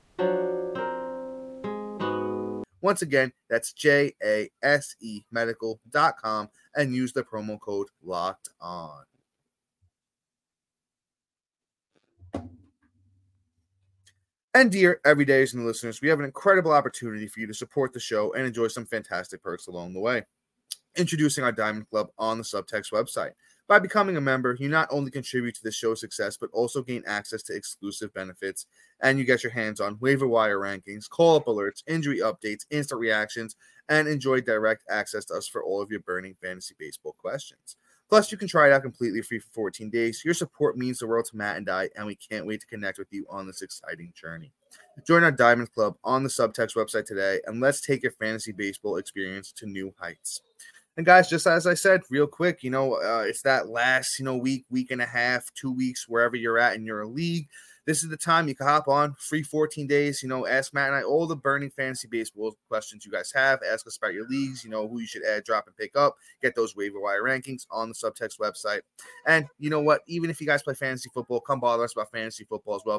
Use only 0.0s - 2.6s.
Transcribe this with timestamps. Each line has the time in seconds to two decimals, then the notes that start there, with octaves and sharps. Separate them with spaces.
0.19 F3 F#3 D4 F#4
0.75 C4 A#4
1.64 G#3
2.00 G#2 G#3 B3 F#4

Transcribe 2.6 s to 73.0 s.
Once again, that's J A S E medical.com and use the promo code LOCKED ON. And dear everydayers and listeners, we have an incredible opportunity for you to support the show and enjoy some fantastic perks along the way. Introducing our Diamond Club on the Subtext website. By becoming a member, you not only contribute to the show's success, but also gain access to exclusive benefits, and you get your hands on waiver wire rankings, call up alerts, injury updates, instant reactions, and enjoy direct access to us for all of your burning fantasy baseball questions. Plus, you can try it out completely free for 14 days. Your support means the world to Matt and I, and we can't wait to connect with you on this exciting journey. Join our Diamond Club on the Subtext website today, and let's take your fantasy baseball experience to new heights. And guys, just as I said, real quick, you know, uh, it's that last, you know, week, week and a half, two weeks, wherever you're at in your league this is the time you can hop on free 14 days. You know, ask Matt and I all the burning fantasy baseball questions you guys have. Ask us about your leagues, you know, who you should add, drop, and pick up. Get those waiver wire rankings on the subtext website. And you know what? Even if you guys play fantasy football, come bother us about fantasy football as well.